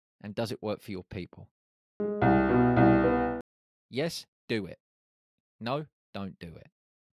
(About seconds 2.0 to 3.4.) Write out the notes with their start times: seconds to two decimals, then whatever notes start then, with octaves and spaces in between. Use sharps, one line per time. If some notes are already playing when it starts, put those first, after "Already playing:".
Already playing: G#3
2.22 C2
2.49 B2
2.77 C2
3.04 B3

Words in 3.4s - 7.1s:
Yes, do it. No, don't do it.